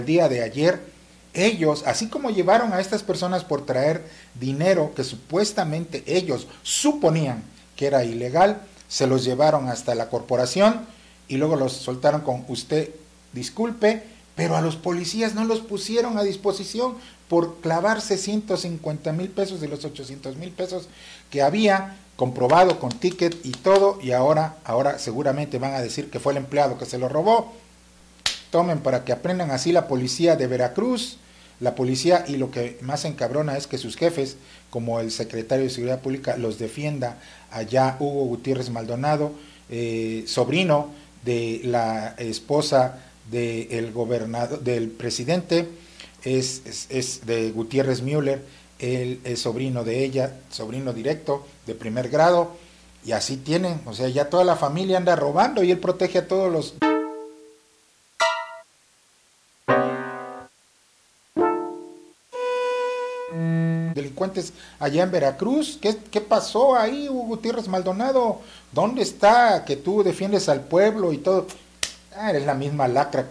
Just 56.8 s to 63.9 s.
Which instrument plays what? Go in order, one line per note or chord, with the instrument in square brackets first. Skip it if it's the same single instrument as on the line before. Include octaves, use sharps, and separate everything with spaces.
[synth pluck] D#4 A4
E5 A#5 B5 D6 F6 B6
[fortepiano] C3 B3 G4 C5 C#5 D#5
[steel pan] D#4 F4 A4
[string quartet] B4
E3